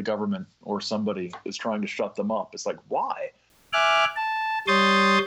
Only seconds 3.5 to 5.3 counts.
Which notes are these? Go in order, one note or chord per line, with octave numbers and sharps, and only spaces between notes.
E5 G#5 D6 F6 F#6
A5
G3 C#5 C6 D#6 G6 A6